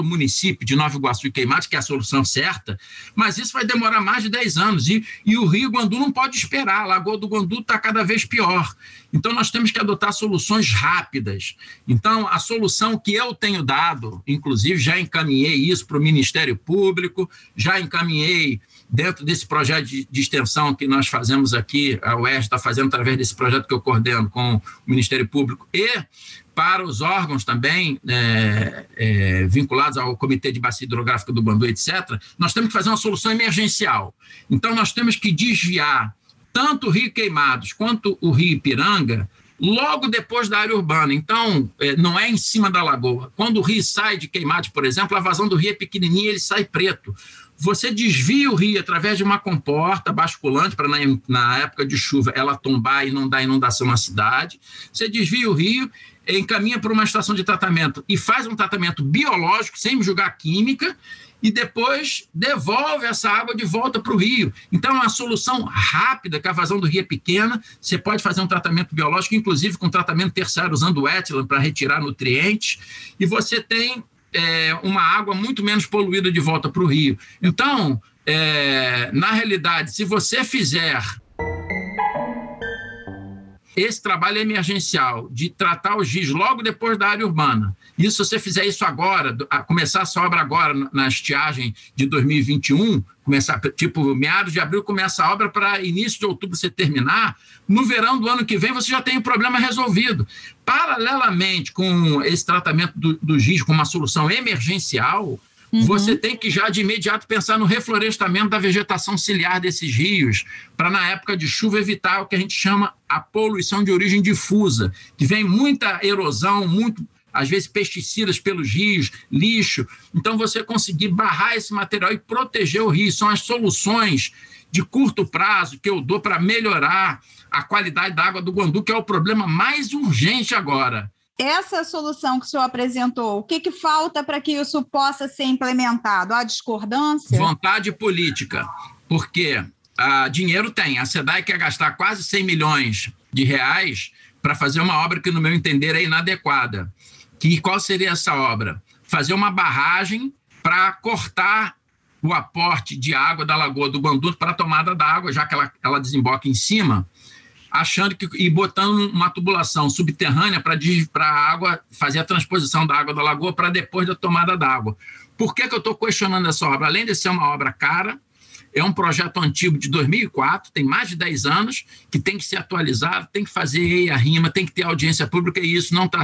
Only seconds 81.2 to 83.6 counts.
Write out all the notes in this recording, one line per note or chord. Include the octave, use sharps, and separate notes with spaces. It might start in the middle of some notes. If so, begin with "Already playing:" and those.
B1 F2 D#3 E4 A#4 B6
F#3 G#3 B6 C7
A4 G#5 B5
D#3 A#3 B3 D4 D#4
G#1 A#3 G6 A6
G2